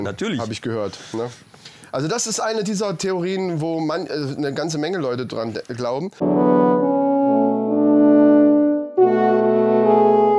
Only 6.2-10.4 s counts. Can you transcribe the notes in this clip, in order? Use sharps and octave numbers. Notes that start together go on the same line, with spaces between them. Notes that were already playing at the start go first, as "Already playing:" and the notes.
Already playing: E2 D3 F#3
B3
C#4
B2 A3
D4
B2 A3 F#4
F#4
G#4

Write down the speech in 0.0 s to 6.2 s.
natürlich. Habe ich gehört. Ne? Also das ist eine dieser Theorien, wo man, äh, eine ganze Menge Leute dran glauben.